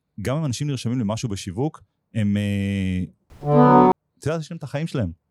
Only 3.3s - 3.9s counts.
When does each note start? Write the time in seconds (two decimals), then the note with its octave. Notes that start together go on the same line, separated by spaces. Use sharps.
3.44 D3
3.54 B3
3.64 F#3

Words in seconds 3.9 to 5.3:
את יודעת, יש להם את החיים שלהם.